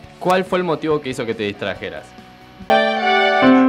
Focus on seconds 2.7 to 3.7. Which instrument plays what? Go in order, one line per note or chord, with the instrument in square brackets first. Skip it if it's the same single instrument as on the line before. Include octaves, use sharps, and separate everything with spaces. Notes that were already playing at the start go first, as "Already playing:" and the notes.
Already playing: [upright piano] A3 [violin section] D5 G5
[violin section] G4 D5 F#5
[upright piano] C4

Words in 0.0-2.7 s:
¿Cuál fue el motivo que hizo que te distrajeras?